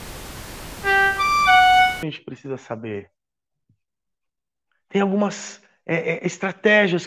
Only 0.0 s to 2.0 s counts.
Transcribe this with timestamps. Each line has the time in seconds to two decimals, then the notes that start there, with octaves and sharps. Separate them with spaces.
0.85 G4
1.19 D6
1.47 F#5